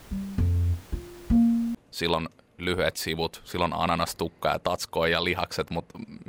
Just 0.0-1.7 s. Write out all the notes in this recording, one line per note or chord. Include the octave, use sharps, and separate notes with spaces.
G3
F2
F4
A#3